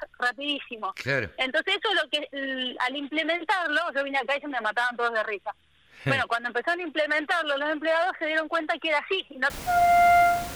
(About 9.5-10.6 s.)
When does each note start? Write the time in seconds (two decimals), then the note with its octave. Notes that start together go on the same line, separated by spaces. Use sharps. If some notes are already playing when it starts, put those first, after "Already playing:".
9.69 F5